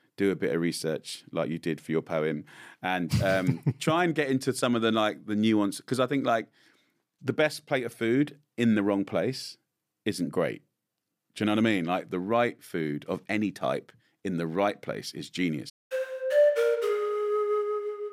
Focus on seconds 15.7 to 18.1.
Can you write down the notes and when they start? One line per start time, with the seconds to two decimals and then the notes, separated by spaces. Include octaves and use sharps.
15.92 C5
16.31 D5
16.56 A#4
16.82 G#4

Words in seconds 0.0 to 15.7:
Do a bit of research like you did for your poem, and um, try and get into some of the like the nuance because I think like the best plate of food in the wrong place isn't great. Do you know what I mean? Like the right food of any type in the right place is genius.